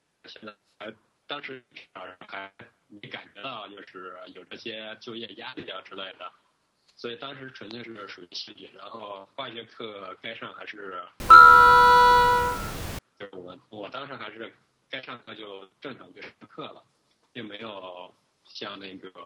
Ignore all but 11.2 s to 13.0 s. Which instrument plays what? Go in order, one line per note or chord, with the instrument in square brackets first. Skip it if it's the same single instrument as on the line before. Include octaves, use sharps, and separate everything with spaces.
[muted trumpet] B4 [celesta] E6 F6